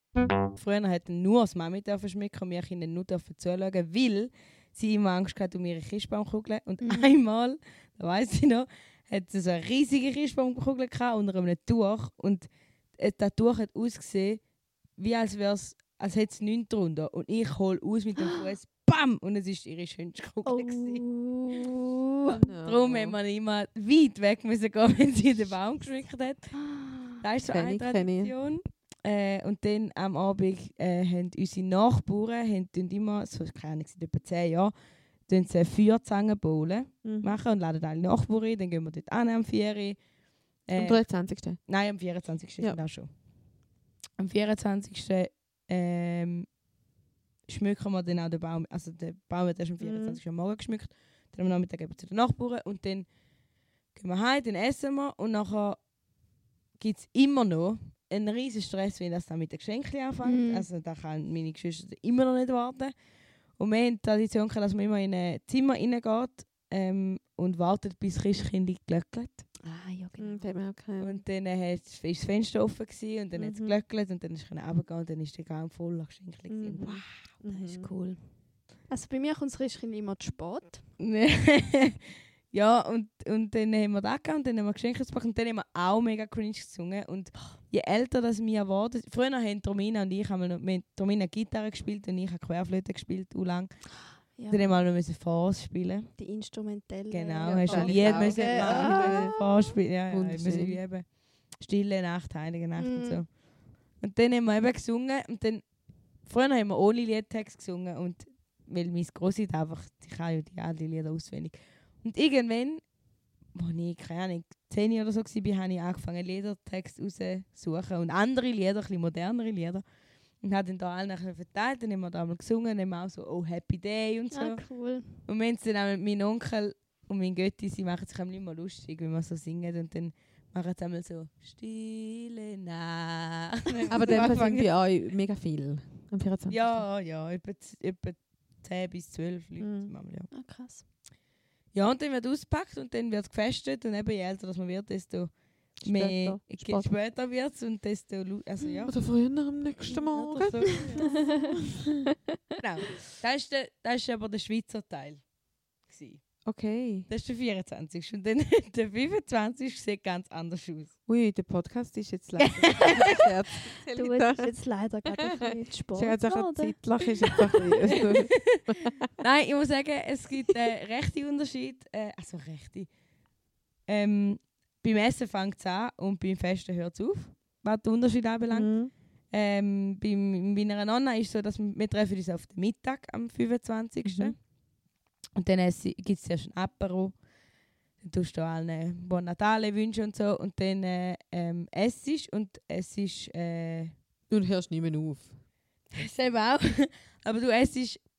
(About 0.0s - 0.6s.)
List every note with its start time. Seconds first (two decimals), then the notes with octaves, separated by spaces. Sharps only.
0.16 F#2 B3
0.29 G2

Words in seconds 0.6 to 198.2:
Früher hat nur das Mami dürfen schmücken und wir Kinder nur dürfen zuschauen, weil sie immer Angst hatte um ihre Christbaumkugel. Und Mhm. einmal, da weiß ich noch, hat sie so eine riesige Christbaumkugel gehabt unter einem Tuch. Und äh, das Tuch hat ausgesehen, wie als wär's, als hätte es nichts drunter. Und ich hole aus mit dem Fuß, bam! Und es war ihre schönste Kugel. gewesen. Oh. Darum haben wir immer weit weg müssen gehen, wenn sie den Baum geschmückt hat. Das ist so eine. Tradition. Äh, und dann am Abend äh, haben unsere Nachbarn haben immer, so keine Ahnung, seit etwa 10 Jahren, tun sie Feuerzangenbowlen Mhm. machen und laden alle Nachbarn ein. Dann gehen wir dort an am 4 Uhr. Am Äh, 23. Nein, am 24. Ja. Auch schon. Am 24. Ähm, schmücken wir dann auch den Baum. Also der Baum wird erst am Mhm. 24. am Morgen geschmückt. Dann am Nachmittag geben wir zu den Nachbarn und dann gehen wir heim, dann essen wir und nachher gibt es immer noch einen riesen Stress, wenn das dann mit den Geschenken anfängt. Mhm. Also da kann meine Geschwister immer noch nicht warten. Und wir haben die Tradition, dass man immer in ein Zimmer reingeht ähm, und wartet, bis das Christkind glöckelt. Ah, ja, genau. Mhm, auch keinen. Und dann äh, ist das Fenster offen gewesen, und dann hat es Mhm. geglöckelt und dann ist es runtergegangen und dann ist der Gaum voll Geschenke. Mhm. Wow. Das ist Mhm. cool. Also bei mir kommt das Christkind immer zu spät. ja, und, und dann haben wir das und dann haben wir Geschenke gepackt und dann haben wir auch mega cringe gesungen. Und je älter das wir wurden, früher haben Romina und ich, haben wir noch, wir haben Romina Gitarre gespielt und ich habe Querflöte gespielt, u lang. Ja. Dann haben wir noch Voraus spielen. Die instrumentelle. Genau, Ja, hast du Lied müssen Ja. machen, vorspielen. Ja, ja, wir Wunderschön. müssen üben. Stille Nacht, Heilige Nacht und Mhm. so. Und dann haben wir eben gesungen und dann, früher haben wir ohne Liedtext gesungen und weil mein Grossi einfach, ich kann ja die alle Lieder auswendig. Und irgendwann, als ich, keine Ahnung, 10 oder so war, habe ich angefangen, Liedertext rauszusuchen und andere Lieder, ein modernere Lieder. Und habe dann da allen verteilt, dann haben wir da mal gesungen, dann auch so «Oh, Happy Day» und so. Ah, cool. Und haben es dann auch mit meinem Onkel und meinem Götti, sie machen sich immer lustig, wenn wir so singen. Und dann machen sie einmal so «Stille Nacht». Aber dann sind bei euch mega viel. Am 24. Ja, ja, etwa, etwa 10 bis 12 Leute. Manchmal, Ja. Ah, krass. Ja, und dann wird ausgepackt und dann wird gefestet. Und eben je älter das man wird, desto mehr Später. später, wird es und desto also ja. Oder früher am nächsten Morgen. So. genau. Das ist, der, das ist aber der Schweizer Teil. Gewesen. Okay. Das ist der 24. Und dann der 25. sieht ganz anders aus. Ui, der Podcast ist jetzt leider. Du, es ist jetzt leider gerade ein bisschen spät Ich zeitlich ist jetzt ein bisschen. Nein, ich muss sagen, es gibt einen rechten Unterschied. Äh, also rechte. Ähm, beim Essen fängt es an und beim Festen hört es auf, was den Unterschied anbelangt. Mhm. Ähm, bei einer Nonna ist es so, dass wir, wir treffen uns auf den Mittag am 25. Mhm. Und dann gibt es erst ein Apero. Dann tust du allen Buon Natale wünschen und so. Und dann äh, ähm, essst und es ist... Äh, Du hörst nicht mehr auf. Selber auch. aber du essst.